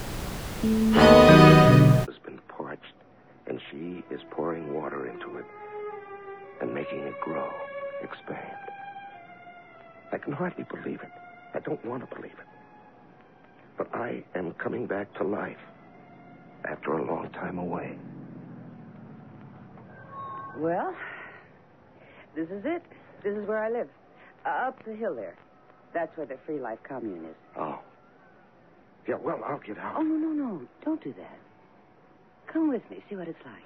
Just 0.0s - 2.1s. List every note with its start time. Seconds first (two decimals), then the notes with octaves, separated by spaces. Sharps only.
0.63 A3
0.95 D#2 B3 A4 D#5
1.29 D#3 F#3 G4 G6
1.65 B2 D3